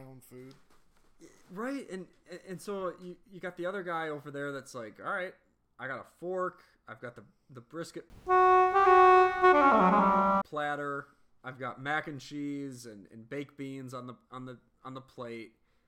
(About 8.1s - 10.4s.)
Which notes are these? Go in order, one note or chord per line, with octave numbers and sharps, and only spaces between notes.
F#4
G4
F#4
F#4
D4
C#4
A3
F#3
G#3
G3